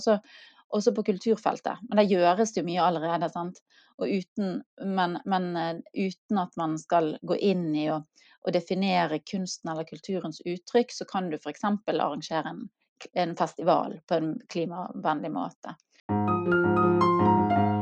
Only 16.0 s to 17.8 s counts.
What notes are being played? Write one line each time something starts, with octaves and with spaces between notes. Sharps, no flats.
G#2
F3 D#6
F3
F6
G#2
D#6
F3
F3 C6
G#2
A#5
G#2
F5
G#2